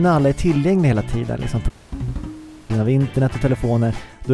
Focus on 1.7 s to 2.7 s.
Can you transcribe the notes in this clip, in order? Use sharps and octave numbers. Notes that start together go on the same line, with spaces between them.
C#4
B2
C#4
D4
D#4